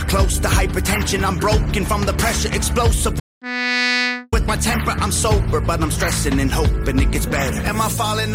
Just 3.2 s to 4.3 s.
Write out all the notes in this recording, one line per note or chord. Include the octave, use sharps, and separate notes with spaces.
B3